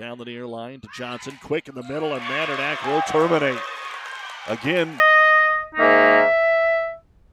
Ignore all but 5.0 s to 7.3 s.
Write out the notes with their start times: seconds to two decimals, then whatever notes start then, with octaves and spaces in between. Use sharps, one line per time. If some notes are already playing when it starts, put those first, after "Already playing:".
Already playing: D#5
5.75 G#2 D#3 A#3 D#4 E5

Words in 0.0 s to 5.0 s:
down the near line to Johnson. Quick in the middle, and Mandernack will terminate. Again,